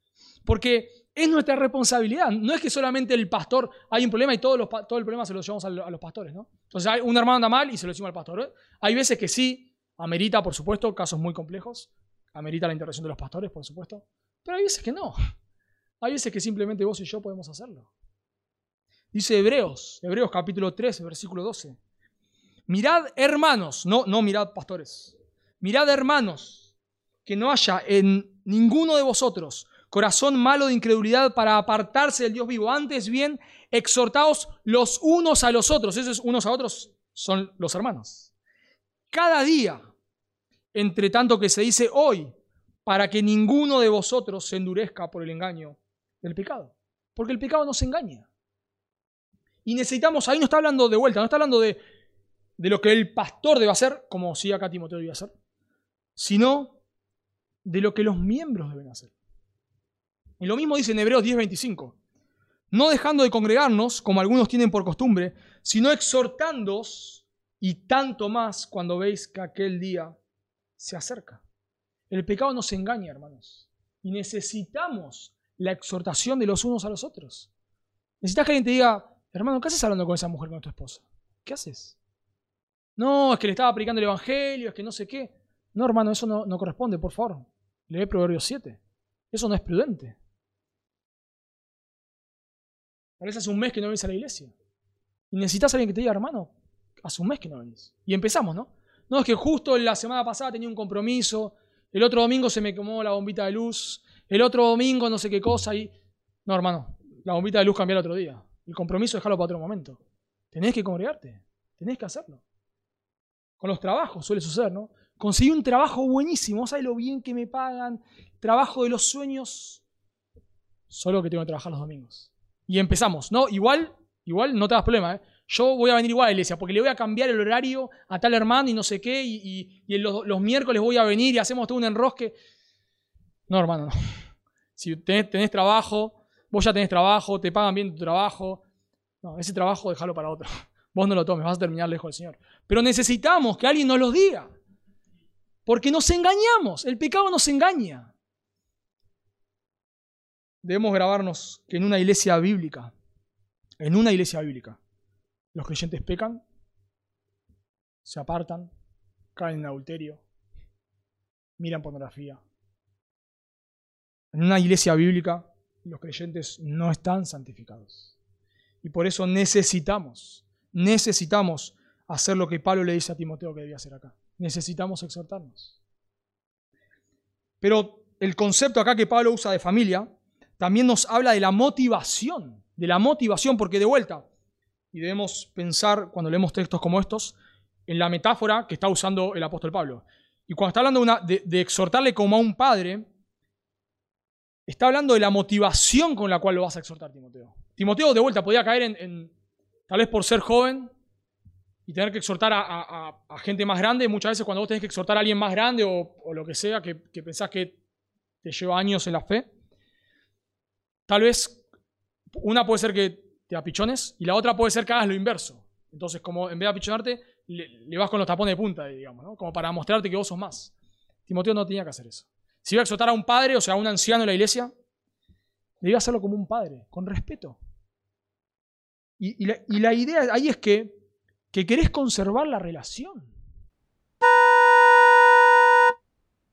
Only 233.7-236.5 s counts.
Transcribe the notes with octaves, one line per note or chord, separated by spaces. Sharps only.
B4 A#5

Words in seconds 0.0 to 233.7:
Porque es nuestra responsabilidad. No es que solamente el pastor hay un problema y todo, el problema se lo llevamos a, los pastores, ¿no? Entonces, un hermano anda mal y se lo decimos al pastor. ¿eh? Hay veces que sí, amerita, por supuesto, casos muy complejos. Amerita la intervención de los pastores, por supuesto. Pero hay veces que no. Hay veces que simplemente vos y yo podemos hacerlo. Dice Hebreos, Hebreos capítulo 13, versículo 12. Mirad hermanos, no, no mirad pastores, mirad hermanos, que no haya en ninguno de vosotros corazón malo de incredulidad para apartarse del Dios vivo. Antes bien, exhortaos los unos a los otros. Esos unos a otros son los hermanos. Cada día, entre tanto que se dice hoy, para que ninguno de vosotros se endurezca por el engaño del pecado. Porque el pecado nos engaña. Y necesitamos, ahí no está hablando de vuelta, no está hablando de de lo que el pastor debe hacer, como sí acá Timoteo debe hacer, sino de lo que los miembros deben hacer. Y lo mismo dice en Hebreos 10:25. No dejando de congregarnos, como algunos tienen por costumbre, sino exhortándoos y tanto más cuando veis que aquel día se acerca. El pecado nos engaña, hermanos. Y necesitamos la exhortación de los unos a los otros. Necesitas que alguien te diga, hermano, ¿qué haces hablando con esa mujer, con tu esposa? ¿Qué haces? No, es que le estaba predicando el Evangelio, es que no sé qué. No, hermano, eso no, corresponde, por favor. Lee Proverbios 7. Eso no es prudente. Parece hace un mes que no vienes a la iglesia. Y necesitas alguien que te diga, hermano, hace un mes que no venís. Y empezamos, ¿no? No, es que justo la semana pasada tenía un compromiso, el otro domingo se me quemó la bombita de luz, el otro domingo no sé qué cosa y... No, hermano, la bombita de luz cambia el otro día. El compromiso dejarlo para otro momento. Tenés que congregarte, tenés que hacerlo. Con los trabajos suele suceder, ¿no? Conseguí un trabajo buenísimo, ¿sabes lo bien que me pagan? Trabajo de los sueños. Solo que tengo que trabajar los domingos. Y empezamos, ¿no? Igual, igual no te das problema, ¿eh? Yo voy a venir igual a la iglesia porque le voy a cambiar el horario a tal hermano y no sé qué, y, los, los, miércoles voy a venir y hacemos todo un enrosque. No, hermano, no. Si tenés, trabajo, vos ya tenés trabajo, te pagan bien tu trabajo. No, ese trabajo déjalo para otro. Vos no lo tomes, vas a terminar lejos del Señor. Pero necesitamos que alguien nos lo diga. Porque nos engañamos, el pecado nos engaña. Debemos grabarnos que en una iglesia bíblica, en una iglesia bíblica, los creyentes pecan, se apartan, caen en adulterio, miran pornografía. En una iglesia bíblica, los creyentes no están santificados. Y por eso necesitamos, necesitamos hacer lo que Pablo le dice a Timoteo que debía hacer acá. Necesitamos exhortarnos. Pero el concepto acá que Pablo usa de familia también nos habla de la motivación, de la motivación, porque de vuelta, y debemos pensar cuando leemos textos como estos en la metáfora que está usando el apóstol Pablo. Y cuando está hablando de, exhortarle como a un padre, está hablando de la motivación con la cual lo vas a exhortar, Timoteo. Timoteo, de vuelta, podía caer en, tal vez por ser joven y tener que exhortar a, gente más grande. Muchas veces cuando vos tenés que exhortar a alguien más grande o, lo que sea, que, que pensás que te lleva años en la fe, tal vez una puede ser que te apichones, y la otra puede ser que hagas lo inverso. Entonces, como en vez de apichonarte, le, vas con los tapones de punta, digamos, ¿no? como para mostrarte que vos sos más. Timoteo no tenía que hacer eso. Si iba a exhortar a un padre, o sea, a un anciano en la iglesia, debía hacerlo como un padre, con respeto. Y, la, idea ahí es que, que querés conservar la relación.